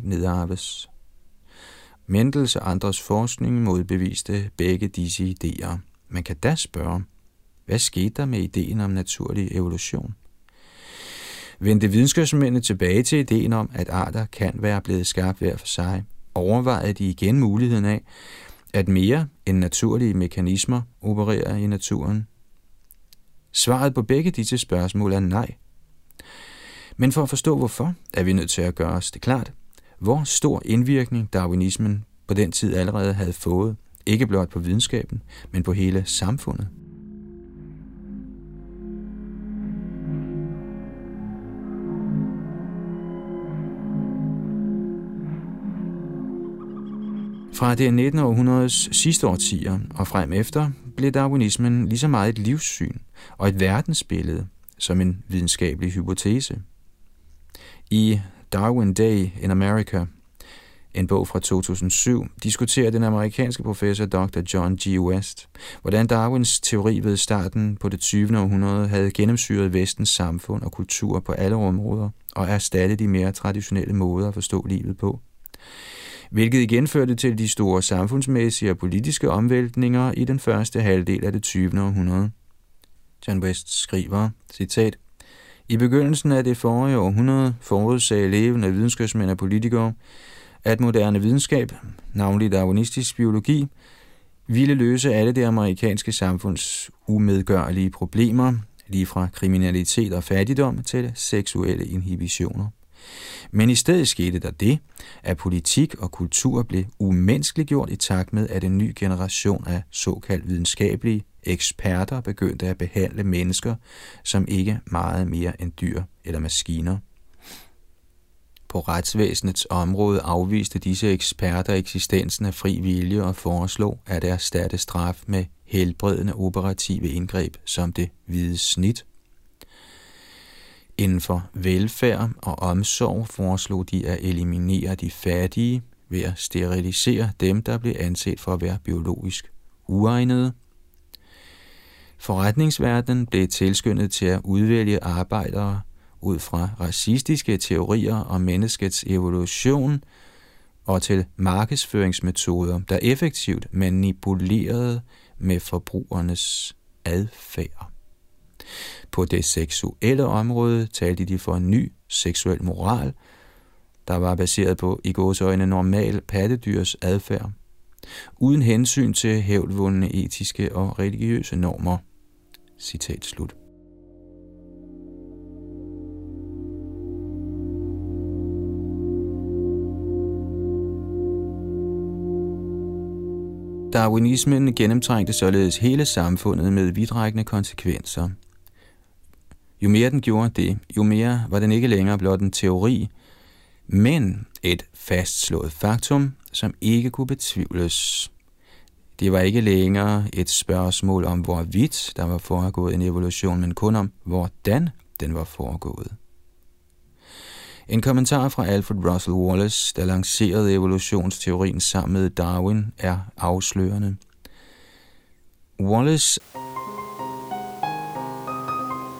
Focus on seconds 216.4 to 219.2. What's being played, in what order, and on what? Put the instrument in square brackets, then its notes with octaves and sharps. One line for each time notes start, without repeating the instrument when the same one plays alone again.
[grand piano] C3 A#5
C6
G#3
C6
C3 A#5
G#3 F#5
D#3 G#5
C3 A#5
C3 D#6
D#6
C3
C6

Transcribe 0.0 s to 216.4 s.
nedarves. Mendels og andres forskning modbeviste begge disse idéer. Man kan da spørge, hvad skete der med ideen om naturlig evolution? Vendte videnskabsmændene tilbage til ideen om, at arter kan være blevet skabt hver for sig, overvejede de igen muligheden af, at mere end naturlige mekanismer opererer i naturen? Svaret på begge disse spørgsmål er nej. Men for at forstå hvorfor, er vi nødt til at gøre os det klart, hvor stor indvirkning darwinismen på den tid allerede havde fået, ikke blot på videnskaben, men på hele samfundet. Fra det 19. århundredes sidste årtier og frem efter blev darwinismen lige så meget et livssyn og et verdensbillede som en videnskabelig hypotese. I Darwin Day in America, en bog fra 2007, diskuterer den amerikanske professor Dr. John G. West, hvordan Darwins teori ved starten på det 20. århundrede havde gennemsyret vestens samfund og kultur på alle områder og erstattet de mere traditionelle måder at forstå livet på hvilket igen førte til de store samfundsmæssige og politiske omvæltninger i den første halvdel af det 20. århundrede. John West skriver, citat, I begyndelsen af det forrige århundrede forudsagde levende videnskabsmænd og politikere, at moderne videnskab, navnlig darwinistisk biologi, ville løse alle det amerikanske samfunds umedgørlige problemer, lige fra kriminalitet og fattigdom til seksuelle inhibitioner. Men i stedet skete der det, at politik og kultur blev umenneskeliggjort i takt med, at en ny generation af såkaldt videnskabelige eksperter begyndte at behandle mennesker som ikke meget mere end dyr eller maskiner. På retsvæsenets område afviste disse eksperter eksistensen af fri vilje og foreslog at erstatte straf med helbredende operative indgreb som det hvide snit– Inden for velfærd og omsorg foreslog de at eliminere de fattige ved at sterilisere dem, der blev anset for at være biologisk uegnede. Forretningsverdenen blev tilskyndet til at udvælge arbejdere ud fra racistiske teorier om menneskets evolution og til markedsføringsmetoder, der effektivt manipulerede med forbrugernes adfærd. På det seksuelle område talte de for en ny seksuel moral, der var baseret på i gåsøjne normal pattedyrs adfærd, uden hensyn til hævdvundne etiske og religiøse normer. Citat slut. Darwinismen gennemtrængte således hele samfundet med vidtrækkende konsekvenser– jo mere den gjorde det, jo mere var den ikke længere blot en teori, men et fastslået faktum, som ikke kunne betvivles. Det var ikke længere et spørgsmål om, hvorvidt der var foregået en evolution, men kun om, hvordan den var foregået. En kommentar fra Alfred Russel Wallace, der lancerede evolutionsteorien sammen med Darwin, er afslørende. Wallace